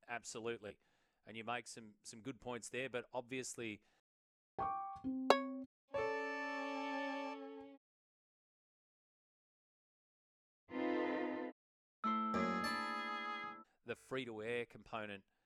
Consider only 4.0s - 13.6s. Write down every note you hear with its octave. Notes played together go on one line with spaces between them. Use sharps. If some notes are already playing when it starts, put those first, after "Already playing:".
G5 C#6 D6
C4
C#5
C#4 A4 C#5 D5 A5
C4 D#4 F4 A4 B4
A3 E4 C5 E6
F#2 A#3 G#4 D5
D4 D5 A5 B5